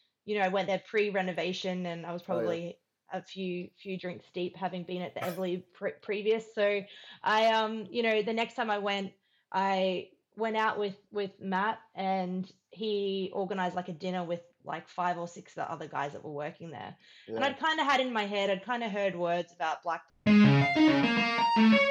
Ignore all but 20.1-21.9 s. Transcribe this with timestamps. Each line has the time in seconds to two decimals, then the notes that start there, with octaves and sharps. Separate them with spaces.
20.27 G#3
20.44 C#3
20.62 F5
20.76 D#4
20.88 C#3
21.04 A#3
21.18 A#3
21.39 A#5
21.57 A3
21.73 C#5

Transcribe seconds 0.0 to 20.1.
you know, I went there pre-renovation, and I was probably oh, yeah. a few few drinks deep, having been at the Everleigh pre- previous. So I, um, you know, the next time I went, I went out with with Matt, and he organized like a dinner with like five or six of the other guys that were working there. Yeah. And I'd kind of had in my head, I'd kind of heard words about Black